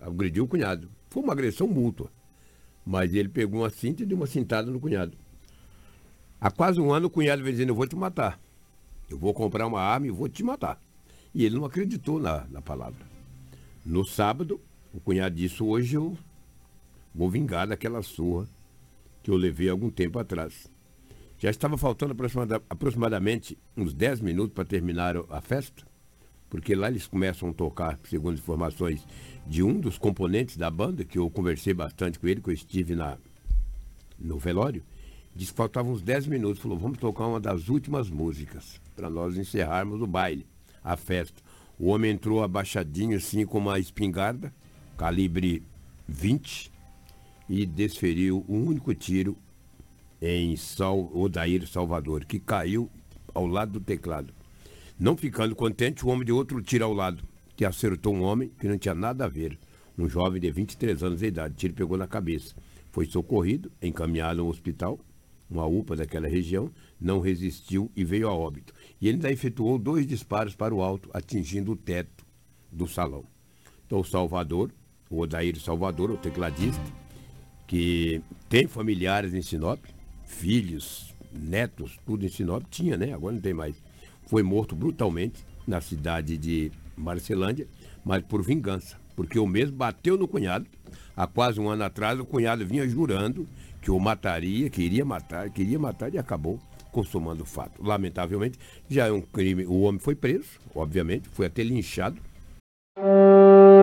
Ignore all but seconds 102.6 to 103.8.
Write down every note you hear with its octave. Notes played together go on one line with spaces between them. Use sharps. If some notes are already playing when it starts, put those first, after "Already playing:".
G3